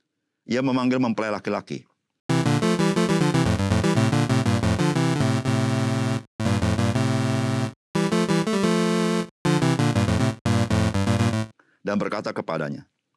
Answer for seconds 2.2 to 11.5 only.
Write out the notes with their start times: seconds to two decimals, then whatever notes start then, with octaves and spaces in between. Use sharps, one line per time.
2.29 C3 E3
2.46 A#2 D3
2.62 F3 A3
2.79 E3 G3
2.96 F3 A3
3.09 E3 G3
3.21 D3 F3
3.34 C3 E3
3.46 F2 A2
3.59 G2
3.71 F2 A2
3.83 E3 G3
3.96 A2 C3
4.12 A#2 D3
4.29 A2 C3
4.46 G2 A#2
4.62 F2 A2
4.79 D3 F3
4.96 C3 E3
5.16 D3
5.20 A2 C3
5.46 A2 C3
6.39 A2
6.45 G2 A#2
6.62 F2 A2
6.79 G2 A#2
6.95 A2 C3
7.95 E3 G3
8.12 F3 A3
8.29 E3 G3
8.46 A3
8.54 G3
8.63 F3 A3
9.45 D3 F3
9.62 C3 E3
9.78 A#2 D3
9.95 G2 A#2
10.07 F2 A2
10.19 A2 C3
10.45 G2 A#2
10.70 F2 A2
10.94 G2
11.07 G2 A#2
11.19 G2 A#2
11.32 A2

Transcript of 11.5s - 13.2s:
dan berkata kepadanya,